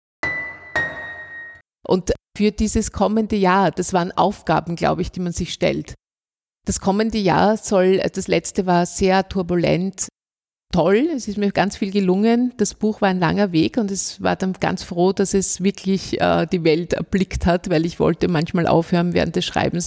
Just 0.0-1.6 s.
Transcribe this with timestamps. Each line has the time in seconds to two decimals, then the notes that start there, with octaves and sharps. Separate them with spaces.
0.23 B6
0.76 A#6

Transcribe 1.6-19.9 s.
Und für dieses kommende Jahr, das waren Aufgaben, glaube ich, die man sich stellt. Das kommende Jahr soll, das letzte war sehr turbulent, toll, es ist mir ganz viel gelungen. Das Buch war ein langer Weg und es war dann ganz froh, dass es wirklich äh, die Welt erblickt hat, weil ich wollte manchmal aufhören während des Schreibens.